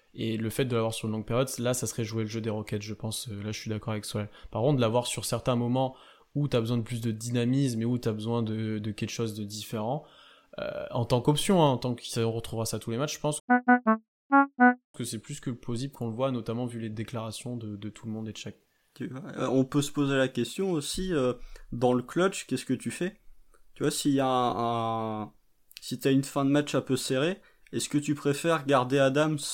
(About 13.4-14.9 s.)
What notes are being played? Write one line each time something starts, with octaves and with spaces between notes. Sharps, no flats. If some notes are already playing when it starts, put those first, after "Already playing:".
B3
B3
A3
C#4
B3